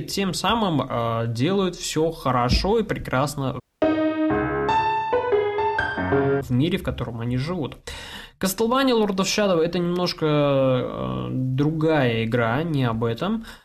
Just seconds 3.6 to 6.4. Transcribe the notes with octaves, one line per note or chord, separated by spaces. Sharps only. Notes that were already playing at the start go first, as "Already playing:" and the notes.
D#4
C#2
A5
B4
G#4
A5
G6
F#2
C#3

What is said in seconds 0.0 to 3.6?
тем самым э, делают все хорошо и прекрасно